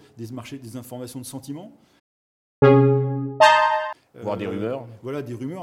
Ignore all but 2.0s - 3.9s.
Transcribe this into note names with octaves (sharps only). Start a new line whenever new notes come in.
C3 C#4 G#4
D#5 A5 A#5 C6 G6